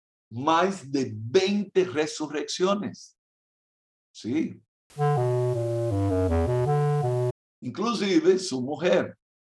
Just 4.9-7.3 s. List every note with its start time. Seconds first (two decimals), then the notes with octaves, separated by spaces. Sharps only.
4.99 D3
5.17 B2
5.55 A#2
5.91 G2
6.10 F#2
6.29 E2
6.47 B2
6.66 D3
7.03 B2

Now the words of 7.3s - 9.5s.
inclusive su mujer.